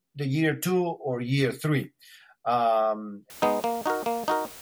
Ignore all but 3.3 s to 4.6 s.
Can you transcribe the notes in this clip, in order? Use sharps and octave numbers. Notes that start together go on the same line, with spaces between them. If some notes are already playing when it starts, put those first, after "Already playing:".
G#3 B3 D#4
A#3
D#4 F#4 A#4
A#3
D#4 F#4 A#4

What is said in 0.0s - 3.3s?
the year two or year three. Um,